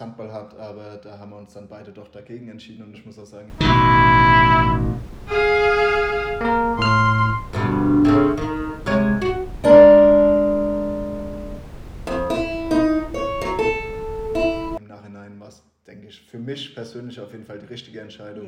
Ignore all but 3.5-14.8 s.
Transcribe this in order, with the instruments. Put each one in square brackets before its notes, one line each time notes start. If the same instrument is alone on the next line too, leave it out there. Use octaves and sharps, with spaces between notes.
[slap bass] A1 B2 D#3 [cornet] E4
[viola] G#4 F5
[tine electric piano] A#3 A#4
[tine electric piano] A2 F6 [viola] C6
[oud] D2 G2 B2
C#3 A3 C4
D#3
C3 G#3 C#5
F#4
[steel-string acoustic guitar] G#3 D4 A#4
F2
E4
D#4
C#5
F#3
A4
E4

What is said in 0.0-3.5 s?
Handball hat. Aber da haben wir uns dann beide doch dagegen entschieden und ich muss auch sagen,